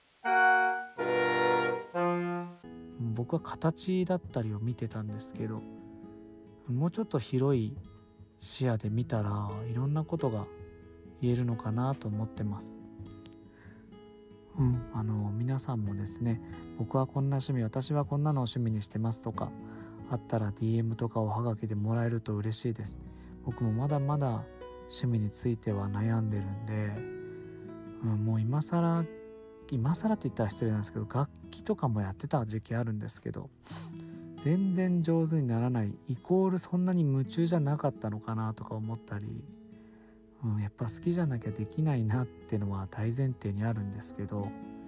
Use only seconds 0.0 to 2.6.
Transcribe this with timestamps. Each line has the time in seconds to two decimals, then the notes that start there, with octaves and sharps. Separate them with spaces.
0.25 A#3 F#4 F#5
0.99 G2 B2 F4 A#4
1.94 F3